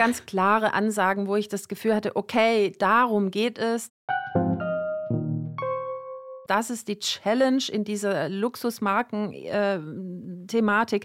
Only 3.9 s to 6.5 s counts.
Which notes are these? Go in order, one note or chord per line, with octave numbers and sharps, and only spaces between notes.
F#5 G5 F#6
F2 G#2 F3 C4 F4
D#5 F6
A#2 D#3
C5 C#6